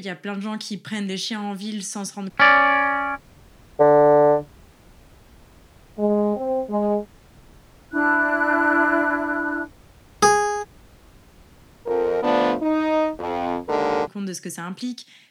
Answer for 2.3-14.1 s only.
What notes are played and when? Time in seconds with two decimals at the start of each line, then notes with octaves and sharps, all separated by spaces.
2.40 C#4 D5
3.80 D3
5.99 G#3
6.36 C4
6.70 G#3
7.91 D4 E4 F#6
10.23 G#4
11.86 F2 A#4
12.23 D3 F3 A3 B3 D4
12.62 D#4
13.19 F2
13.68 D#2 D3 G#3 A4 A#4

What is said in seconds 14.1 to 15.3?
compte de ce que ça implique.